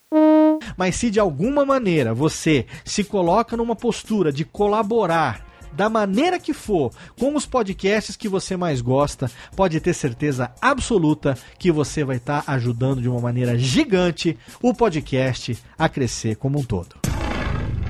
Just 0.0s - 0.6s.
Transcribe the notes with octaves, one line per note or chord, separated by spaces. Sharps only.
D#4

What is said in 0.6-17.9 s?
Mas se de alguma maneira você se coloca numa postura de colaborar da maneira que for, com os podcasts que você mais gosta, pode ter certeza absoluta que você vai estar tá ajudando de uma maneira gigante o podcast a crescer como um todo.